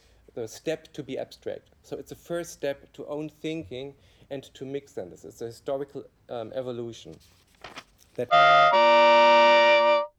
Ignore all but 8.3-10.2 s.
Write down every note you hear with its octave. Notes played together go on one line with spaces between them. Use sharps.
D#5 F5
D5 A#5